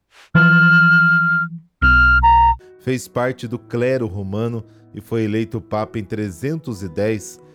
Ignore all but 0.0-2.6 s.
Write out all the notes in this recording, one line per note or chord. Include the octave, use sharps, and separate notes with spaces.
E3 F3 F6
B1 F6
A#5